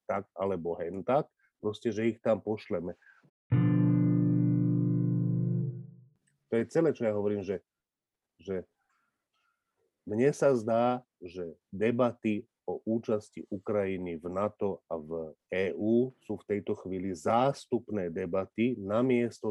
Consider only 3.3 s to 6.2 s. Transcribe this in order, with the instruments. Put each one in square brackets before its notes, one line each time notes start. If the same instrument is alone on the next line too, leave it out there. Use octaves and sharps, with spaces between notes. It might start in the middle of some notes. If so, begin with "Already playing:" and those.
[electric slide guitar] B2 D3 F3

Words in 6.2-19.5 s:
To je celé, čo ja hovorím, že, že mne sa zdá, že debaty o účasti Ukrajiny v NATO a v EÚ sú v tejto chvíli zástupné debaty namiesto